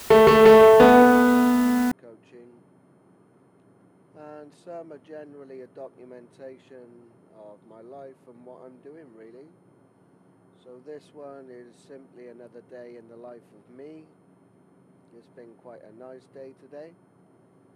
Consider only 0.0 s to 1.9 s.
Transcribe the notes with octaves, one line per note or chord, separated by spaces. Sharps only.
A3
A3
A3
B3